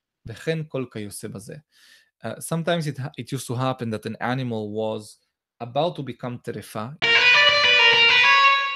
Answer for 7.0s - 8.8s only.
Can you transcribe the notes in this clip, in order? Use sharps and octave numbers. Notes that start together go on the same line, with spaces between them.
A#4
C5
B4
D5
D5
B4
A#4
A#4
B4
C#5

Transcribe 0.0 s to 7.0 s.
וכן כל כיוצא בזה. Uh, sometimes it, it used to happen that an animal was about to become terefa.